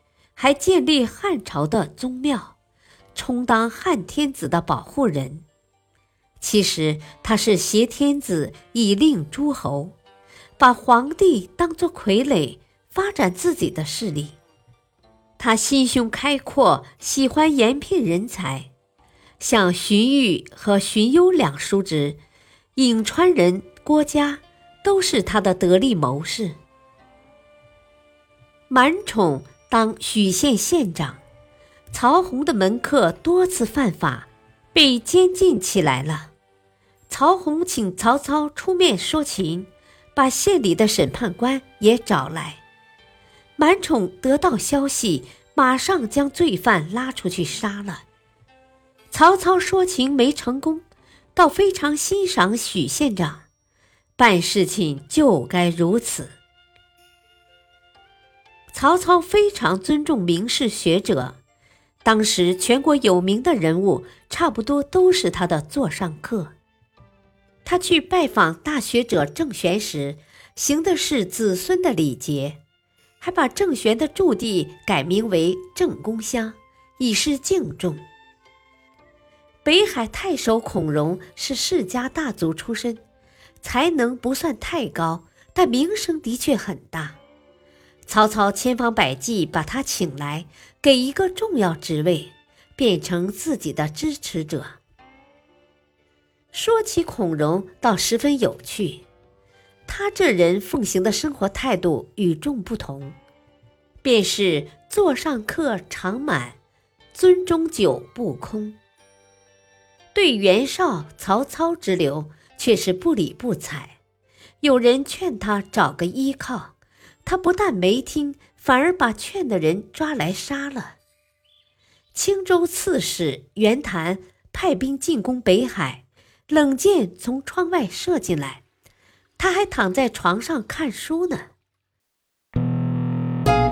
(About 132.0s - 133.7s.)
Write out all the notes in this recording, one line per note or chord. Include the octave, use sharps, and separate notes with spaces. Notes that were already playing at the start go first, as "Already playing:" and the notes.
B2 E3
A#1 B2 G#4 F5 G#5